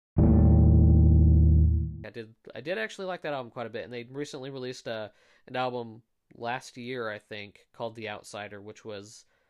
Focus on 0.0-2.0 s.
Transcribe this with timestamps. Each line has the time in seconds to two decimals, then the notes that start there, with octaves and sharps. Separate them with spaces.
0.18 D#2 A2 G3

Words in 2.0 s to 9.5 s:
I did I did actually like that album quite a bit, and they recently released a uh, an album last year, I think, called The Outsider, which was